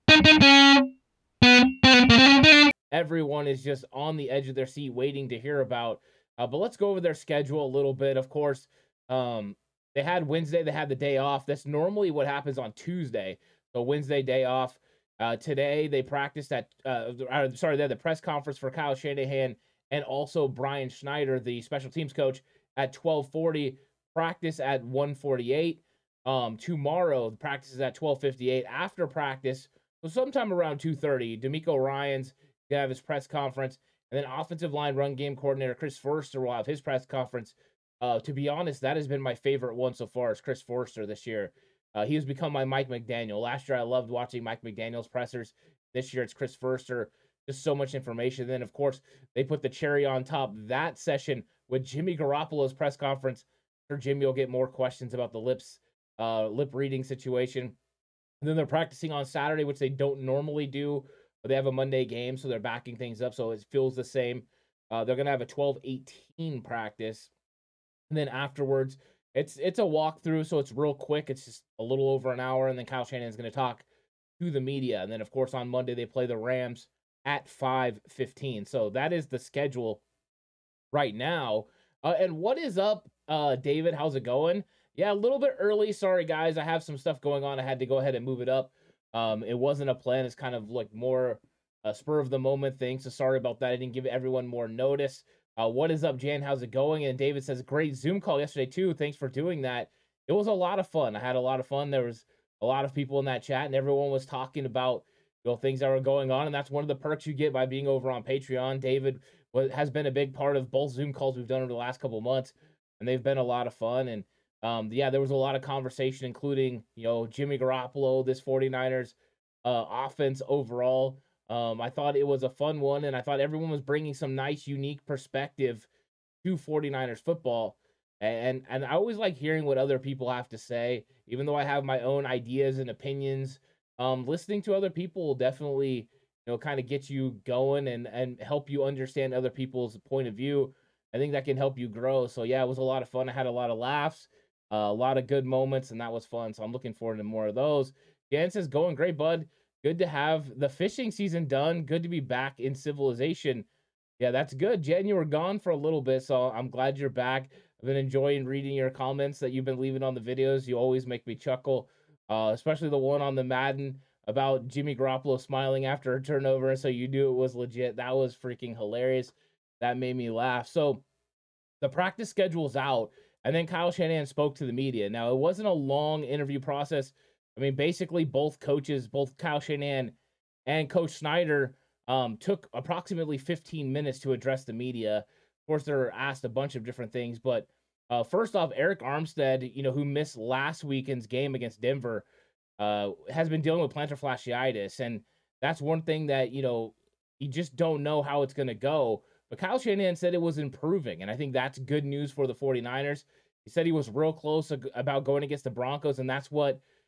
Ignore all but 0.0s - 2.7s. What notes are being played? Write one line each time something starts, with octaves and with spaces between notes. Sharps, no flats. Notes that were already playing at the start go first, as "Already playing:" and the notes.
D#4
D#4
C#4
B3
C4
B3
A#3
C4
C#4
D#4
D4